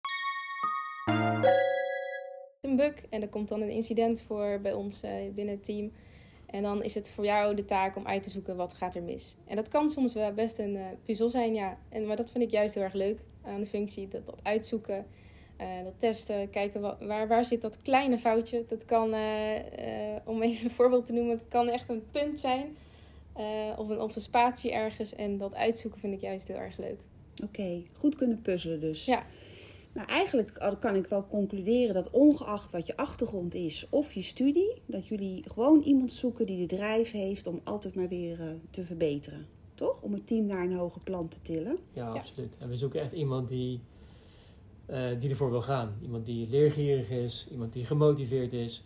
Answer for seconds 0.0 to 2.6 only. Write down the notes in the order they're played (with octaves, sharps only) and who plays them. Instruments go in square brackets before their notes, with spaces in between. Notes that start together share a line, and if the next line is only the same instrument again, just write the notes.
[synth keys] C#6 A#6
[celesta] D#6
[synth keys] A2 D#4 F5
[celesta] C5 C#5 F#5 [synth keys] G#6 B6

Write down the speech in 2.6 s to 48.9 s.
een bug en er komt dan een incident voor bij ons binnen het team. En dan is het voor jou de taak om uit te zoeken wat gaat er mis. En dat kan soms wel best een puzzel zijn, ja. En, maar dat vind ik juist heel erg leuk aan de functie. Dat, dat uitzoeken, dat testen, kijken wat, waar, waar zit dat kleine foutje. Dat kan, om even een voorbeeld te noemen, het kan echt een punt zijn uh, of, een, of een spatie ergens. En dat uitzoeken vind ik juist heel erg leuk. Oké, goed kunnen puzzelen dus. Ja. Nou, eigenlijk kan ik wel concluderen dat ongeacht wat je achtergrond is of je studie, dat jullie gewoon iemand zoeken die de drijf heeft om altijd maar weer uh, te verbeteren. Toch? Om het team naar een hoger plan te tillen. Ja, absoluut. En we zoeken echt iemand die, uh, die ervoor wil gaan. Iemand die leergierig is, iemand die gemotiveerd is.